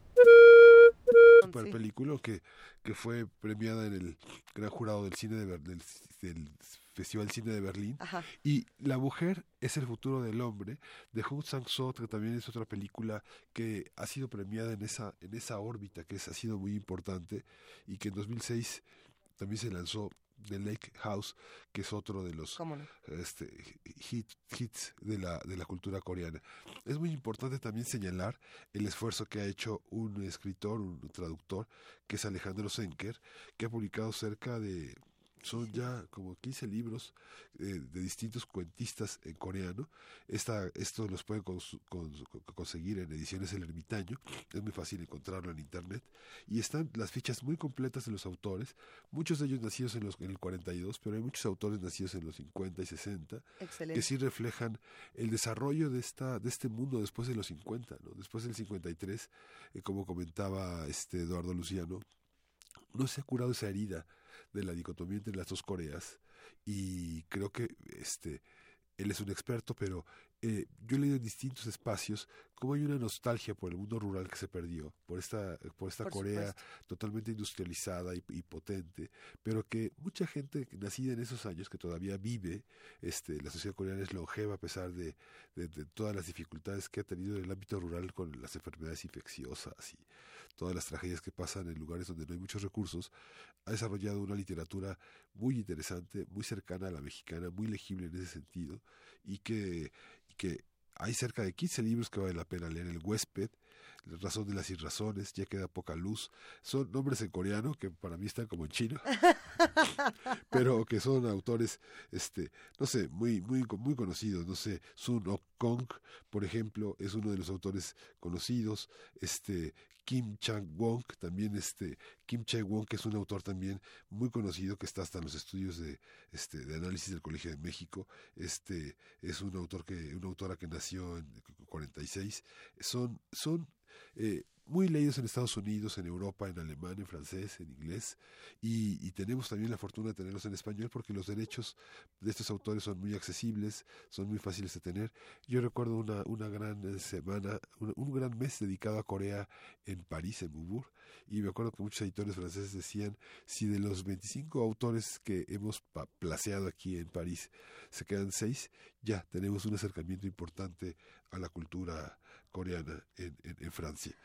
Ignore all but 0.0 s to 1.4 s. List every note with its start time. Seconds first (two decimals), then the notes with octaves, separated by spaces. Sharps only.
0.18 B4
0.25 A#4
1.08 B4
1.13 A#4